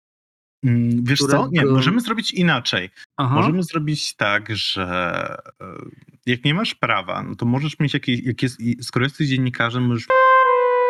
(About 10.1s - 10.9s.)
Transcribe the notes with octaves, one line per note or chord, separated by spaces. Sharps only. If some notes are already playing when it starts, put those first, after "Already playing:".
Already playing: C5
B4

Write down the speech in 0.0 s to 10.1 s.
Mm, Wiesz co? Nie, którego- możemy zrobić inaczej. Aha. Możemy zrobić tak, że e, jak nie masz prawa, no to możesz mieć jakieś, jak jest, skoro jesteś dziennikarzem, możesz